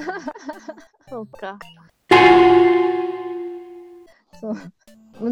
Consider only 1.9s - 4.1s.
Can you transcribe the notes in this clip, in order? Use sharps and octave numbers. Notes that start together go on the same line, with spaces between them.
F4 F#4 G#5 C6